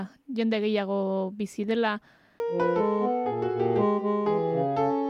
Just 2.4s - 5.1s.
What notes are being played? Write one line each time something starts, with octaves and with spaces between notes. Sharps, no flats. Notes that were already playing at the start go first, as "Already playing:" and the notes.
Already playing: A#4
F3
B4
G#3 A4
B3
A#2 G#4
F#4
A#2
G4
G#3 G4
G#3
E3 G#4
C#3
C#4 A4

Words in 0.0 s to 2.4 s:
jende gehiago bizi dela.